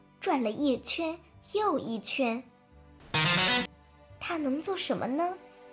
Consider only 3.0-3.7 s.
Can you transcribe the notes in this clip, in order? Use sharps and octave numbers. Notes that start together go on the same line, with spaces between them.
D#3
F3
F#3
B3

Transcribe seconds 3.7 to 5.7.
它能做什么呢？